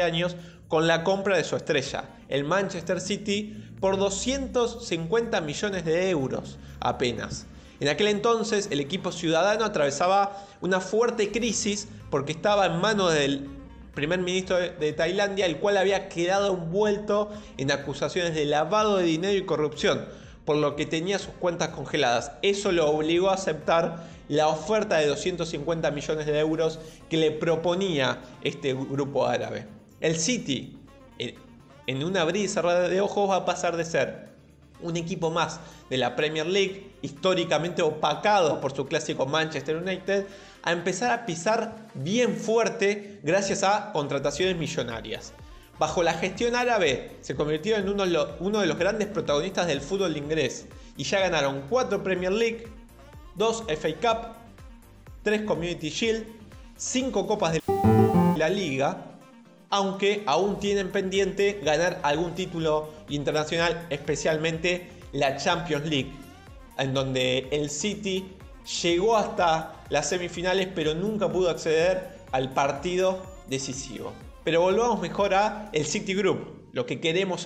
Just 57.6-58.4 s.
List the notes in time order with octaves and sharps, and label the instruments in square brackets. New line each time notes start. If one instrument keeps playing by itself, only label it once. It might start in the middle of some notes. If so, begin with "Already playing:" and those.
[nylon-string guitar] G4
A2
G4
F3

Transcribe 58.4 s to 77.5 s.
la Liga, aunque aún tienen pendiente ganar algún título internacional, especialmente la Champions League, en donde el City llegó hasta las semifinales pero nunca pudo acceder al partido decisivo. Pero volvamos mejor a el City Group, lo que queremos